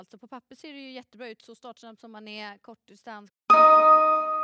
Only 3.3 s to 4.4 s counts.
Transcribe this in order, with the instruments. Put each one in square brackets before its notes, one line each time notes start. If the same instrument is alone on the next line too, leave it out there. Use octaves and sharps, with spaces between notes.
[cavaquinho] D#4 D#6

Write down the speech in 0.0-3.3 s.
Alltså på papper ser det ju jättebra ut, så startsnabb som man är, kort distans,